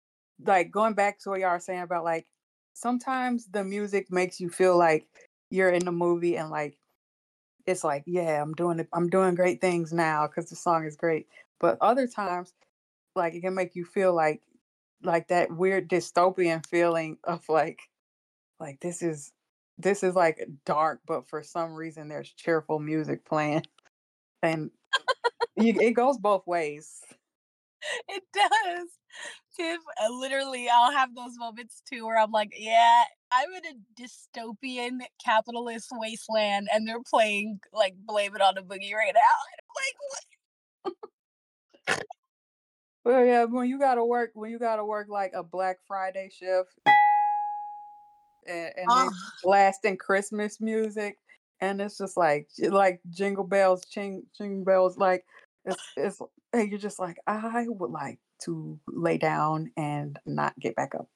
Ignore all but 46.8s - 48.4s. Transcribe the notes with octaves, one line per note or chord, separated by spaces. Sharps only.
G#5 B6